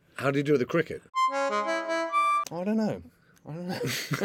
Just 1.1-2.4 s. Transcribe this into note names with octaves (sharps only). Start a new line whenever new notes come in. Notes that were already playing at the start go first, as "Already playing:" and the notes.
C6
C#4
G#3
E4
E4
D6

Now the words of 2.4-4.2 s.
I don't know.